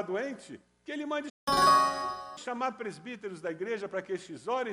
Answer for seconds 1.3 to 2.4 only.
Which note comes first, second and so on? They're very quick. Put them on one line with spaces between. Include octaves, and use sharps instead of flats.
C#4 G4 F#4 C#5 D#5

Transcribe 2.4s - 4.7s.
chamar presbíteros da igreja para que estes orem